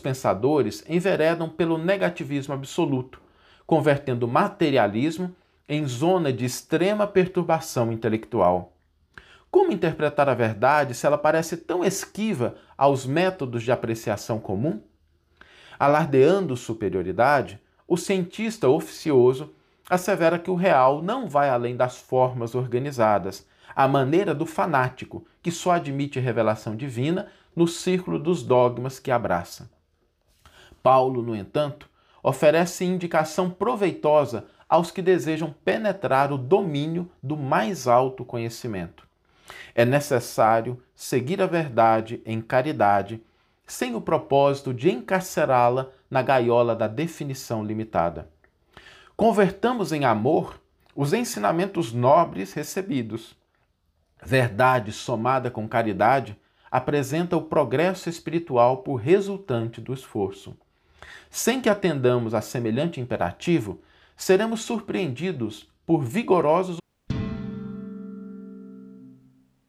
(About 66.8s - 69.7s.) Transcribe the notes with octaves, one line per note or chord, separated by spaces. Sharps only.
C3 G3 A3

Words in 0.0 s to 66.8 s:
pensadores enveredam pelo negativismo absoluto, convertendo o materialismo em zona de extrema perturbação intelectual. Como interpretar a verdade se ela parece tão esquiva aos métodos de apreciação comum? Alardeando superioridade, o cientista oficioso assevera que o real não vai além das formas organizadas, à maneira do fanático, que só admite revelação divina no círculo dos dogmas que abraça. Paulo, no entanto, oferece indicação proveitosa aos que desejam penetrar o domínio do mais alto conhecimento. É necessário seguir a verdade em caridade sem o propósito de encarcerá-la na gaiola da definição limitada. Convertamos em amor os ensinamentos nobres recebidos. Verdade somada com caridade apresenta o progresso espiritual por resultante do esforço. Sem que atendamos a semelhante imperativo, seremos surpreendidos por vigorosos